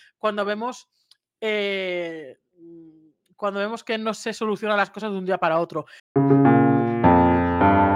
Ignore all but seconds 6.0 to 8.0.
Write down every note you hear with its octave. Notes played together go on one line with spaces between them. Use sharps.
C#3
C#3
A#2
F2
G2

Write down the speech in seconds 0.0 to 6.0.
Cuando vemos eh, cuando vemos que no se solucionan las cosas de un día para otro.